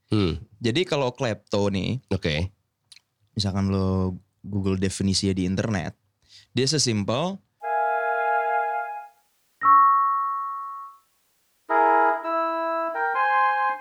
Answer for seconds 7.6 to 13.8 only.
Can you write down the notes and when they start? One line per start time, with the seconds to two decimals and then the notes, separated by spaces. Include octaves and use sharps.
7.62 A#4 E5 F5 G#5
9.61 C#6 E6 A#6
11.70 E4 G#4 A#4
12.24 E4 E6
12.95 A#4 G5
13.15 C5 G#5 C6